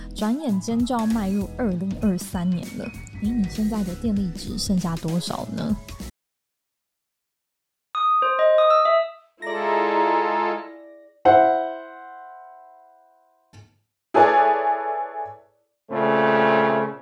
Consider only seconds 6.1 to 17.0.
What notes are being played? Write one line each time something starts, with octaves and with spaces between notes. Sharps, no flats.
D#6
C5
D#5
D#6
E6
E5
G#3 E4 F4 G#4 A4 D5 A#5 A#6
E4 C5 F#5
E4 G#4 A4 B4 C#5 D5
A#2 C#3 A3 C4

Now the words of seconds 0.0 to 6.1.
转眼间就要迈入二零二三年了。诶，你现在的电力值剩下多少呢？